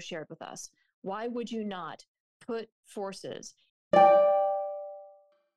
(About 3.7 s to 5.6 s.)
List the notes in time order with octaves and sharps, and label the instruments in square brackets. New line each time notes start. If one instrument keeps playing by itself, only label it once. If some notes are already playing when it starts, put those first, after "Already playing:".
[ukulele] D5 G5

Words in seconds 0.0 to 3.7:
shared with us. Why would you not put forces